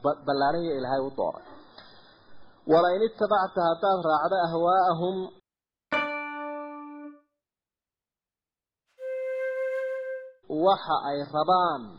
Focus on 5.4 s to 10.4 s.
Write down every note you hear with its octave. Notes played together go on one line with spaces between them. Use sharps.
D4 D5
C5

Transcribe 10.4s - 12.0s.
waxa ay rabaan